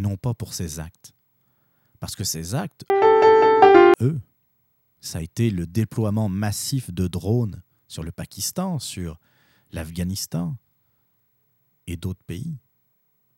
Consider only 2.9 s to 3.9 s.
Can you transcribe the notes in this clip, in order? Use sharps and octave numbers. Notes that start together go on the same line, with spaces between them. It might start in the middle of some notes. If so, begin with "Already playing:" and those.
Already playing: G4
A4
A4
A4
G4
F4